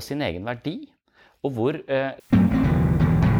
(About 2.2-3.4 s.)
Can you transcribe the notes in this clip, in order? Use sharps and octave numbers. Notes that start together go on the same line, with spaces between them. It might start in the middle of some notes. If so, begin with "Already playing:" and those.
G2 F#3 A3 C4
A1 C4
F#1 D#2 B2 E3
G1 E2 B2 D3
F2 A2 C#3 F3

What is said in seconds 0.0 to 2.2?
og sin egen verdi. Og hvor eh,